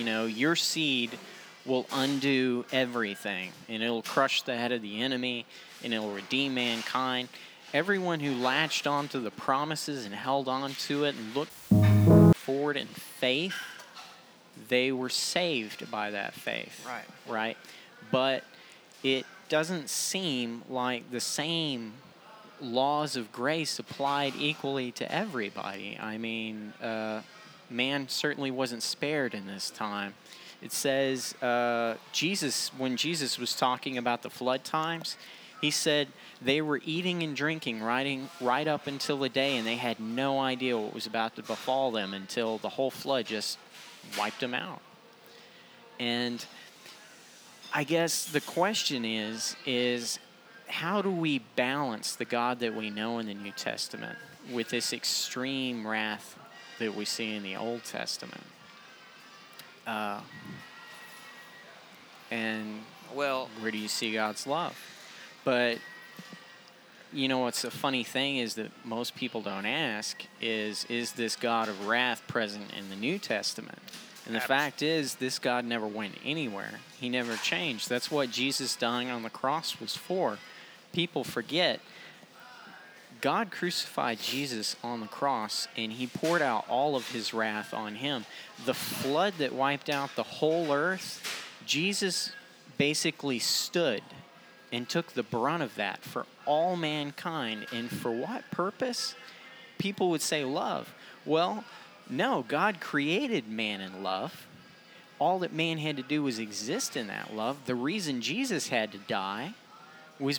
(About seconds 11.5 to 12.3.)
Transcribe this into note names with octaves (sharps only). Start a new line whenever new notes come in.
G#2
E3 G#3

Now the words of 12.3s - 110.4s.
forward in faith, they were saved by that faith. Right. Right? But it doesn't seem like the same laws of grace applied equally to everybody. I mean, uh, man certainly wasn't spared in this time. It says uh, Jesus, when Jesus was talking about the flood times, he said they were eating and drinking right, in, right up until the day, and they had no idea what was about to befall them until the whole flood just wiped them out. And I guess the question is is how do we balance the God that we know in the New Testament with this extreme wrath that we see in the Old Testament? Uh, and Well, where do you see God's love? But you know what's a funny thing is that most people don't ask is is this God of wrath present in the New Testament? And the fact is this God never went anywhere. He never changed. That's what Jesus dying on the cross was for. People forget God crucified Jesus on the cross and he poured out all of his wrath on him. The flood that wiped out the whole earth, Jesus basically stood and took the brunt of that for all mankind. And for what purpose? People would say love. Well, no, God created man in love. All that man had to do was exist in that love. The reason Jesus had to die was